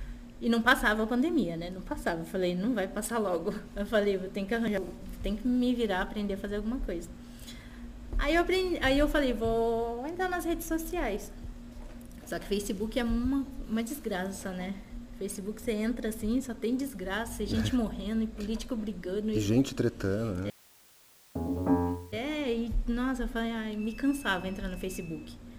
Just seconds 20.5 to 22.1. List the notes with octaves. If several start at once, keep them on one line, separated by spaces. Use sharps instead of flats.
E2
F2
F#2
F2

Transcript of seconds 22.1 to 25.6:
É, e nossa, eu falei, ai, me cansava entrar no Facebook.